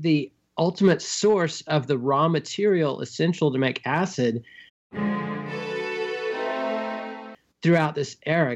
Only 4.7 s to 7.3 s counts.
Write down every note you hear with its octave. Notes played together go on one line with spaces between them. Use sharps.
D3 F3 G#3
F#4 A4 B4
A3 C4 D#4